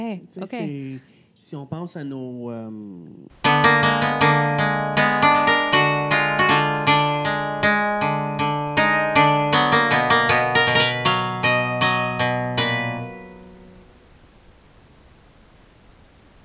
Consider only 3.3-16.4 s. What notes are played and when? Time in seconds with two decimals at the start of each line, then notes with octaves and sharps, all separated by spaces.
3.44 D3 B3
3.64 A#3
3.83 G#3 A#3
4.02 B3
4.21 D3 A#3
4.58 G#3
4.97 G#3 B3
5.22 D4
5.35 G#3
5.47 A#4
5.73 D3 F#4
6.11 G#3 F4
6.39 F#4
6.49 D3 F4
6.87 D3 D4
7.25 G#3
7.63 G#3
8.01 D3
8.39 D3
8.77 G#3 D#4
9.15 D3 D4
9.53 F#3 B3
9.72 A#3
9.91 B2 B3
10.10 A#3
10.29 B2 B3
10.55 A#4
10.67 B2
10.75 A#4 B4
11.05 F#3 F5
11.43 B2 D#5
11.81 F#3 D#5
12.19 B2
12.57 A#2 B4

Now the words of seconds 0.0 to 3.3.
OK, Si on pense à nos, euh,